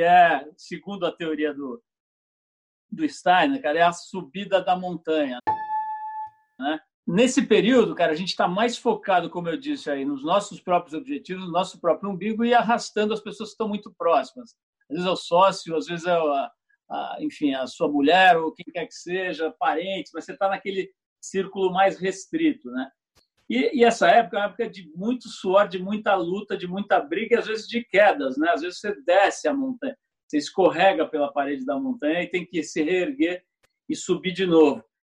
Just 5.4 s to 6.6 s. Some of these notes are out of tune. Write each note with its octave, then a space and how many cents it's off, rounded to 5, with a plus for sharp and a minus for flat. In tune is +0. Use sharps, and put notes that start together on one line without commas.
A5 -30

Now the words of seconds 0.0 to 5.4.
é, segundo a teoria do, do Steiner, cara, é a subida da montanha,